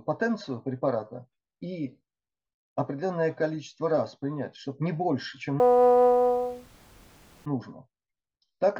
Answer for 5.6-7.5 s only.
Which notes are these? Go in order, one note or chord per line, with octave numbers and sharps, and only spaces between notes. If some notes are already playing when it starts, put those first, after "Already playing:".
Already playing: B3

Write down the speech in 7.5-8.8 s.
нужно. Так